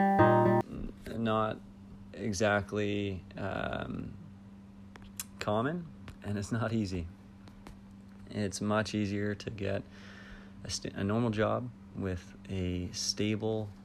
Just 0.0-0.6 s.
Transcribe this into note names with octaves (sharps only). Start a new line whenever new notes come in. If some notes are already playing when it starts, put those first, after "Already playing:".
Already playing: G3
A#2 D#4
G3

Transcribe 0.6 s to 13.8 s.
not exactly um, common and it's not easy. It's much easier to get a, st- a normal job with a stable